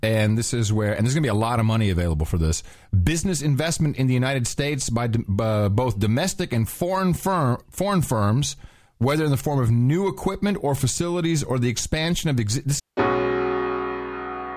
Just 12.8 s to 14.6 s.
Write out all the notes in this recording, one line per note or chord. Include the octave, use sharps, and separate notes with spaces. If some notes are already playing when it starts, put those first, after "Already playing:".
B1 B2 G#3 C#4 F#4